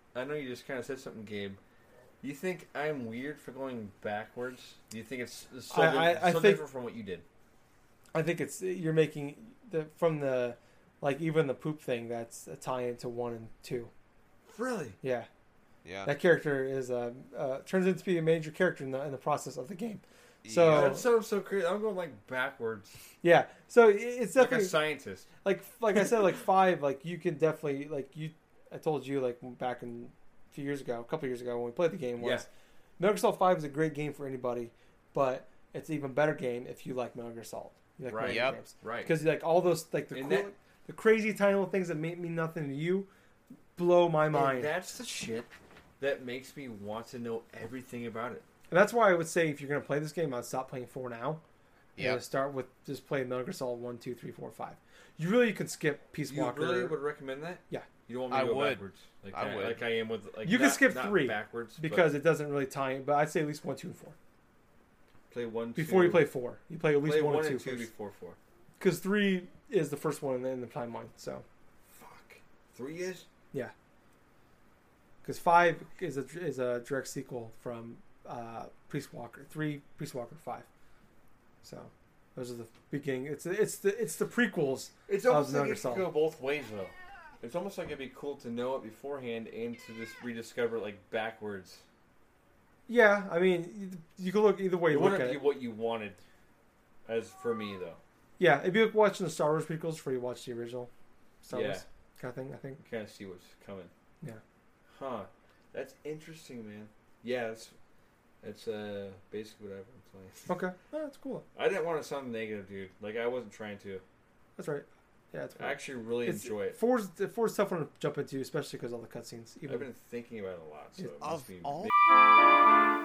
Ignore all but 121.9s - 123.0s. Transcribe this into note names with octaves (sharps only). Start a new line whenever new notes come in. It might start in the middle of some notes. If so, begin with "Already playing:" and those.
Already playing: B5 D6
A3 C4 E4
G#3 D4 F4
A3 D4 F4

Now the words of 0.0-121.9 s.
I know you just kind of said something, Gabe. You think I'm weird for going backwards? Do you think it's, it's so, I- I- I so think- different from what you did? I think it's you're making the from the like even the poop thing that's a tie into one and two. Really? Yeah, yeah. that character is uh, uh turns into be a major character in the in the process of the game. So- Yeah. That's so so crazy. I'm going like backwards, Yeah, so i- it's like definitely a scientist. like like I said like five like you can definitely like you I told you like back in a few years ago a couple years ago when we played the game was Yeah. Metal Gear Solid Five is a great game for anybody, but it's an even better game if you like Metal Gear Solid. You like Right. Yep. games. Right. because like all those like the cool, that- the crazy tiny little things that mean, mean nothing to you blow my mind. that's the shit that makes me want to know everything about it. And that's why I would say if you're gonna play this game, I'd stop playing four now. and Yep. just start with just play Metal Gear Solid one, two, three, four, five. You really could skip Peace You Walker. really would recommend that? Yeah. You don't want me I to go would. backwards, like I would. like I am with like. You can skip not three, backwards but because it doesn't really tie in. But I'd say at least one, two, and four play one before two, you play four. You play at least play one, one and and two two first. before four. Because three is the first one in the, in the timeline. So Fuck. Three is Yeah. because five is a is a direct sequel from uh, Peace Walker. Three Peace Walker five. So those are the beginning. It's it's the it's the prequels. It's Of almost Metal like it could go both ways though. It's almost like it'd be cool to know it beforehand and to just rediscover it like backwards. Yeah, I mean you, can look either way It look wouldn't at be it. what you wanted. As for me though, Yeah, if you're watching the Star Wars prequels before you watch the original Star Yeah. Wars kind of thing, I think. you kind of see what's coming. Yeah. Huh. That's interesting, man. Yeah, that's that's uh basically what I've been playing. Okay, oh, that's cool. I didn't want to sound negative, dude. Like I wasn't trying to. That's right. Yeah, it's I actually really It's- enjoy it. Four's four's tough one to jump into, especially because all the cutscenes. Even I've been thinking about it a lot, so it Of must be all the